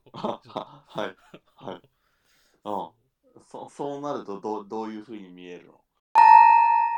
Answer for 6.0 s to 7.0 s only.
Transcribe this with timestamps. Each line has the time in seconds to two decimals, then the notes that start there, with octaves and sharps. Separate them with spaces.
6.15 A5 A#5